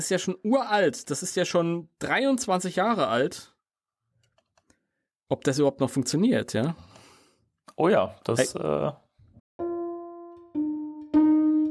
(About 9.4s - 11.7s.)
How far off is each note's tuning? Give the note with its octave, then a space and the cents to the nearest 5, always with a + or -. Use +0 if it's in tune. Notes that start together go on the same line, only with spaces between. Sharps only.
F4 -30
D#4 -45
D#4 -15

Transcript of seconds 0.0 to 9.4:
ist ja schon uralt. Das ist ja schon 23 Jahre alt. Ob das überhaupt noch funktioniert, ja? Oh ja, das, äh,